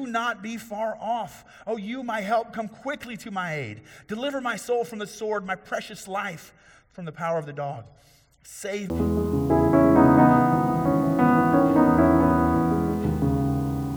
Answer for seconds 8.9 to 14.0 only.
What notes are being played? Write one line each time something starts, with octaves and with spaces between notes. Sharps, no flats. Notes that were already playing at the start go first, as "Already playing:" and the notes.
Already playing: E2
G#3
G#3
C#3
E2 E4 G#4
E2
C#4 E4
G#3
B3 D#4
C#3
E3 B3 D#4
E3
G#1
E3
G#1 C#4
E3
G#1 B3
E3
D#3 C#4
D#3
B3 D#4
E2
C#4 E4
D#3
E2 B3
E2
E2
G#3
G#3
D#2
C#3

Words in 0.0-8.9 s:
not be far off. O you, my help, come quickly to my aid. Deliver my soul from the sword, my precious life from the power of the dog. Save